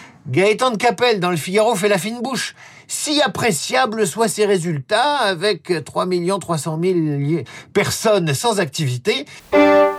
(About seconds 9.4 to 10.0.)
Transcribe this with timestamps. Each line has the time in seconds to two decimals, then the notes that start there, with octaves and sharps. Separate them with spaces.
9.53 G3 D4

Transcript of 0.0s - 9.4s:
Gaëtan de Capelle dans le Figaro fait la fine bouche. Si appréciables soient ces résultats, avec 3 300 000 personnes sans activité,